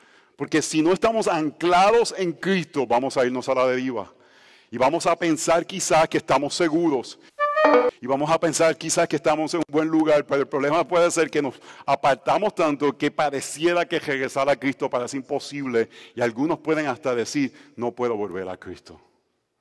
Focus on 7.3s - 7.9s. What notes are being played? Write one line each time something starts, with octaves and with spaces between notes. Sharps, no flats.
D5
D#5
D4
B3